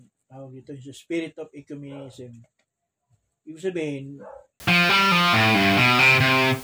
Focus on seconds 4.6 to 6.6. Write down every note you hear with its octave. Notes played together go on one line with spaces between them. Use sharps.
F3
G3
F3
A2
G2
B2
C3
C3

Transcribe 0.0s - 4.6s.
tawag ito, yung spirit of ecumenism. Ibig sabihin,